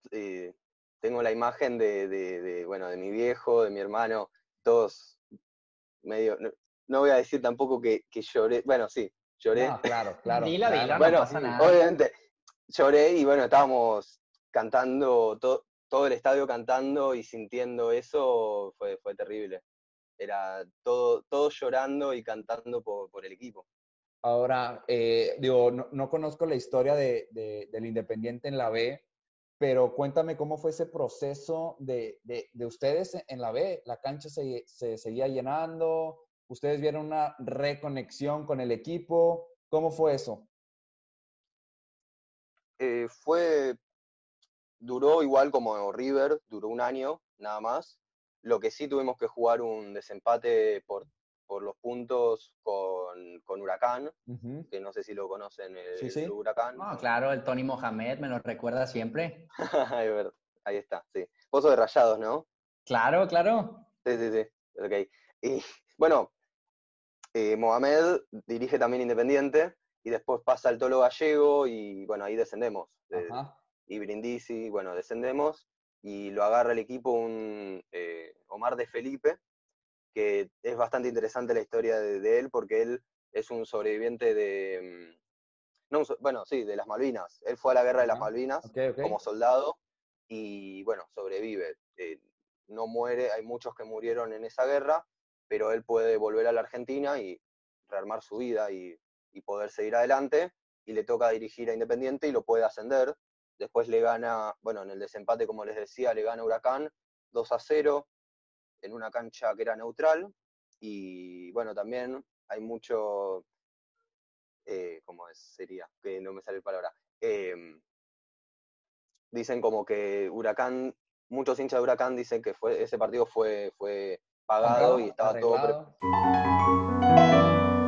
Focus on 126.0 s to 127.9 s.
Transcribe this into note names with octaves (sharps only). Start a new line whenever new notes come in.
F#2 B5
A5
F#2 F#5
G#5
F#2 B5
C#6
F#2
B3
F#5
E3
E5
F#2 D5
B3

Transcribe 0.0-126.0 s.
Eh, tengo la imagen de, de, de, bueno, de mi viejo, de mi hermano, todos medio. No, no voy a decir tampoco que, que lloré. Bueno, sí, lloré. No, claro, claro. Dila, claro. dila, bueno, no pasa nada. obviamente, lloré y bueno, estábamos cantando, to, todo el estadio cantando y sintiendo eso, fue, fue terrible. Era todo, todo llorando y cantando por, por el equipo. Ahora, eh, digo, no, no, conozco la historia de, de, del Independiente en la B, pero cuéntame cómo fue ese proceso de, de, de ustedes en la B. ¿La cancha se, se seguía llenando? ¿Ustedes vieron una reconexión con el equipo? ¿Cómo fue eso? Eh, fue, duró igual como River, duró un año nada más. Lo que sí tuvimos que jugar un desempate por por los puntos con, con Huracán, que no sé si lo conocen, el, Sí, sí. Club Huracán. Claro, el Tony Mohamed me lo recuerda siempre. Ahí está, sí. Vos sos de Rayados, ¿no? Claro, claro. Sí, sí, sí. Ok. Y bueno, eh, Mohamed dirige también Independiente y después pasa al Tolo Gallego y bueno, ahí descendemos. de- y Brindisi, bueno, descendemos y lo agarra el equipo un eh, Omar de Felipe, que es bastante interesante la historia de, de él porque él es un sobreviviente de, mm, no, un bueno, sí, de las Malvinas. Él fue a la guerra de las. Malvinas como soldado y bueno, sobrevive. Eh, no muere, hay muchos que murieron en esa guerra, pero él puede volver a la Argentina y rearmar su vida y, y poder seguir adelante. Y le toca dirigir a Independiente y lo puede ascender. Después le gana, bueno, en el desempate, como les decía, le gana Huracán 2 a 0 en una cancha que era neutral. Y bueno, también hay mucho, eh, ¿cómo es? sería? Que no me sale la palabra. Em, dicen como que Huracán, muchos hinchas de Huracán dicen que fue, ese partido fue, fue pagado y estaba todo,